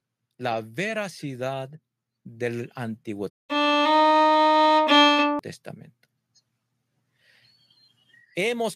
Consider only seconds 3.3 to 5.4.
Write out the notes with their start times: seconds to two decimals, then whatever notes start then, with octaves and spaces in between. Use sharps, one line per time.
3.51 D4
3.85 D#4
4.89 D4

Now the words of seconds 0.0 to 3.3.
la veracidad del Antiguo